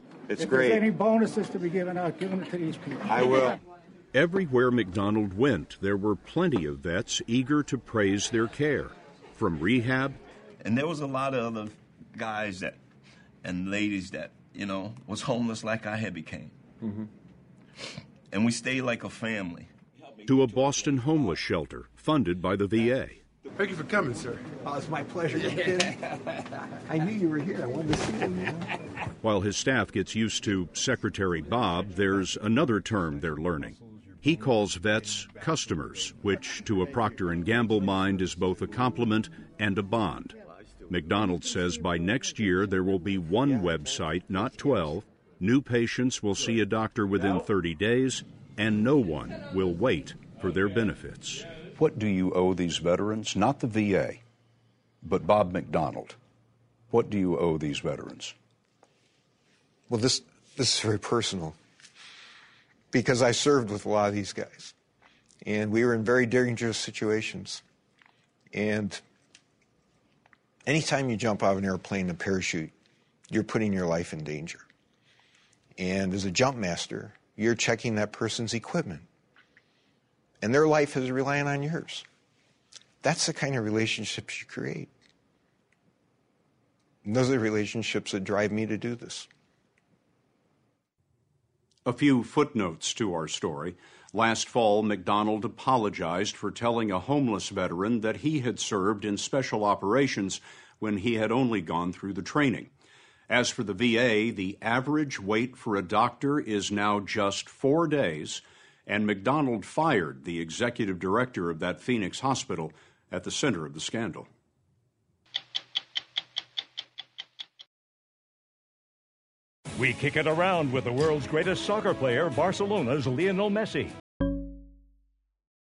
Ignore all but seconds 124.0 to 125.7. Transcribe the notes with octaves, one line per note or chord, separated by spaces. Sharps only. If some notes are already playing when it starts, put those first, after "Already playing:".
G1 F3 C#4 C#5